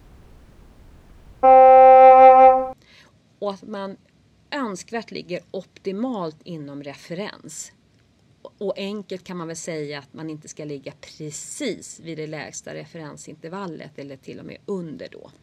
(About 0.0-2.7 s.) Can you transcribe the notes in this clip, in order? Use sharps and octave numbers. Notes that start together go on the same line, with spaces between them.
C4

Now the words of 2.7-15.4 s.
Och att man önskvärt ligger optimalt inom referens. Och enkelt kan man väl säga att man inte ska ligga precis vid det lägsta referensintervallet eller till och med under då.